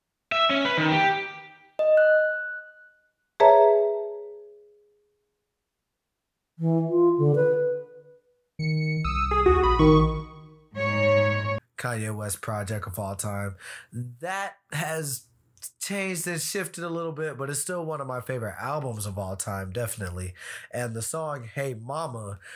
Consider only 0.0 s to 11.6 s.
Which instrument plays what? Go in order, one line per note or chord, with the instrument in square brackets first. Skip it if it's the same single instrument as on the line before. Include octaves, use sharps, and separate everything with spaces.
[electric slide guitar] E5
C#4
B4
D#3
G4
[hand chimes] D#5
F#6
[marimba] G#4 B4 C#5 E5 A5 A#5
[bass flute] E3
F4
D3
B4
[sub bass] D#3 [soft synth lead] C#7
[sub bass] C2 [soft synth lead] D#6 [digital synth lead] E6
[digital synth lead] G#4
[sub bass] D#2 [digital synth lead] F#4
[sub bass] A#1 [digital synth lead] B5
[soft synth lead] D#3 [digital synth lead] C#6
[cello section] G#2 C#5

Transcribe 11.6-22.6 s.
Kanye West project of all time. That has changed and shifted a little bit, but it's still one of my favorite albums of all time, definitely. And the song Hey Mama